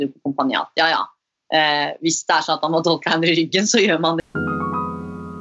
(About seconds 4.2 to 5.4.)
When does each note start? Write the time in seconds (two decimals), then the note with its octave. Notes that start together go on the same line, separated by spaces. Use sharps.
4.34 F2 D#3 G#3 B3 F6
4.47 D#6
4.60 C#6
4.73 B5 D#6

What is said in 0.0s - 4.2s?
dro på kompaniat. Ja, ja. Eh, hvis det er sånn at man må tolke hverandre i ryggen, så gjør man